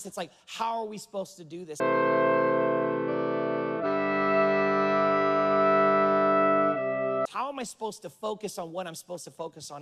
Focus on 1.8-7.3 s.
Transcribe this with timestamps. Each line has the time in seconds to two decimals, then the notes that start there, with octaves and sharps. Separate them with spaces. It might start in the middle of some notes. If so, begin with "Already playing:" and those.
Already playing: C3 E3 A3 C5
3.07 D5
3.80 G2 D3 G3 E5
6.74 C3 G3 E5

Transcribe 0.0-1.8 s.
It's like, how are we supposed to do this?